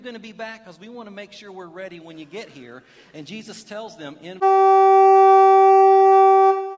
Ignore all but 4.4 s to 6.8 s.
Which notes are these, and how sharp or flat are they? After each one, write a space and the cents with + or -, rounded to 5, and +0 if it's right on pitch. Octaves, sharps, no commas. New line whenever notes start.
G4 -25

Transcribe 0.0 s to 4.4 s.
going to be back? Because we want to make sure we're ready when you get here. And Jesus tells them in